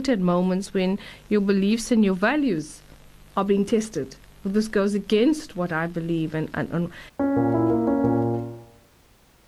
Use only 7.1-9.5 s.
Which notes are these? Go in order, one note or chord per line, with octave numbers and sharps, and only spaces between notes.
C#4
A#2
E4
A#3
C#4
A#2